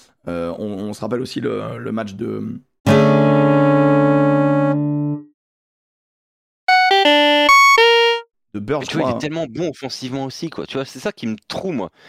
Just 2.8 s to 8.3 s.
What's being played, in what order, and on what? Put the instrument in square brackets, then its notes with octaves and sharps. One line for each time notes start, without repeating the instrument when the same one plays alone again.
[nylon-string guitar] D3 A3 G#4 [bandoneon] C#4
[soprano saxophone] F#5
G4
D4
C#6
A#4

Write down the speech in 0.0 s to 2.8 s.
On, se rappelle aussi le match de,